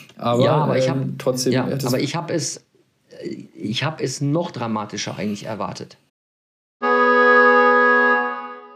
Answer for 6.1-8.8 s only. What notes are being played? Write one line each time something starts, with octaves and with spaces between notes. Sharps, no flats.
B3 G#4 C#5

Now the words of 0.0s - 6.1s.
Aber, ja, aber ich habe ähm, trotzdem. Ja, aber ich habe es, ich habe es noch dramatischer eigentlich erwartet.